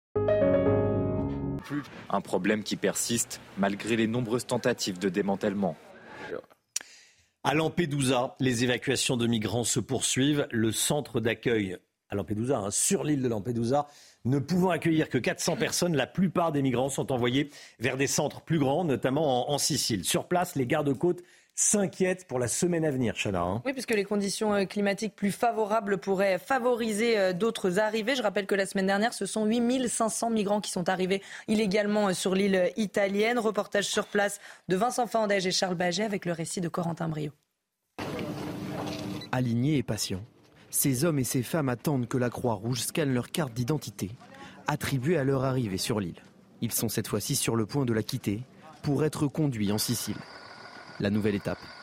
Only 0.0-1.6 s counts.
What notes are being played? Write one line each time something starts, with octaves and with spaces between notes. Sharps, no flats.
G#1 G#4
D#5
F#2 C#3 F#3 C#5
C#5
G#1 G#4
F#2 C#3 F#3
C#2
C#3 F#3